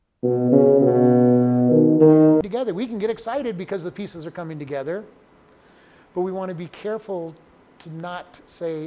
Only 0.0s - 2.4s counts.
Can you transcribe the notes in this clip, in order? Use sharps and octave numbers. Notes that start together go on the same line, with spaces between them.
B2
C#3
B2
D#3
D#3